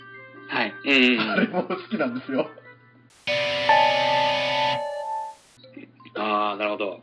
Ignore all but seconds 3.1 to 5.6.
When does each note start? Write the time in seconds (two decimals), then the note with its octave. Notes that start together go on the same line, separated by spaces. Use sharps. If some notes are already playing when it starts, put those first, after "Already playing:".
3.28 C3 B3 D5
3.69 C#5 D#5 G#5 A5